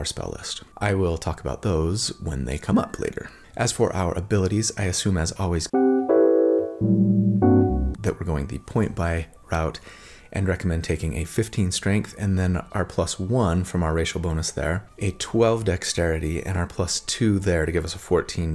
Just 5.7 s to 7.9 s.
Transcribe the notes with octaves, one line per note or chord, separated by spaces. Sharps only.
C4 G4 F#5
E4 G4 A4 B4 C#5 E5
A2 F#3 G3
G2 A#3 C4 D4 F#4 F#5
C2